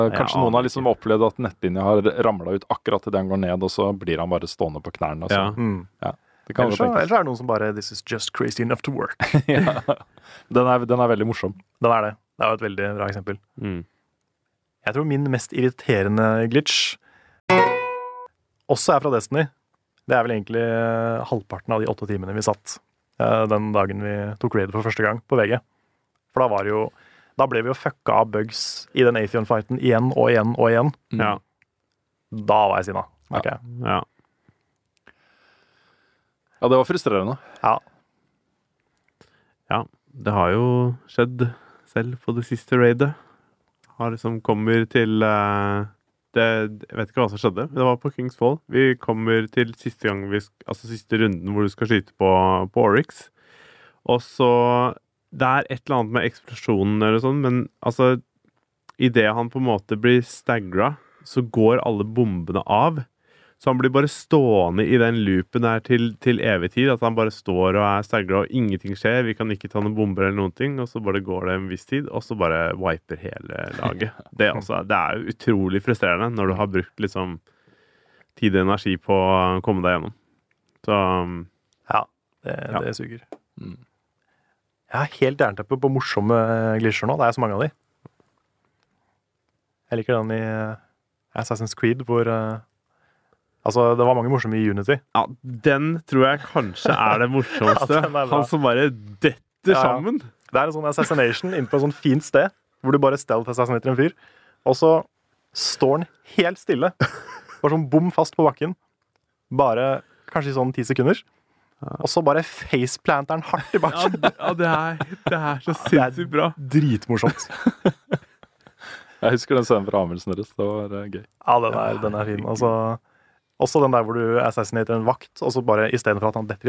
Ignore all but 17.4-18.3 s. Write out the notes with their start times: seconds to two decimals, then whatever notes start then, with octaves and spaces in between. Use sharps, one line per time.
17.50 F#3
17.58 A#4
17.66 B4